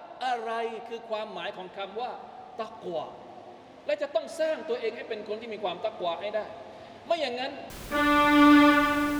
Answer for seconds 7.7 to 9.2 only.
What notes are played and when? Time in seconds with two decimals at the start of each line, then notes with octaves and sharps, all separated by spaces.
7.94 D4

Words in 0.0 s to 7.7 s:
อะไรคือความหมายของคำว่าตักวาและจะต้องสร้างตัวเองให้เป็นคนที่มีความตักวาให้ได้ไม่อย่างนั้น